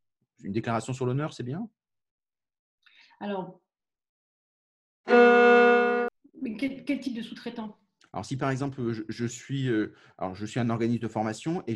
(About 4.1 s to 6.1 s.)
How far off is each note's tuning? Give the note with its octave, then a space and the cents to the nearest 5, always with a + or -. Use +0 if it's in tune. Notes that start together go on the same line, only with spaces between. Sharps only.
G#3 +0 B3 -45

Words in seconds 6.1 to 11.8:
quel, quel type de sous-traitant? Alors, si par exemple, je, suis, euh, alors, je suis un organisme de formation et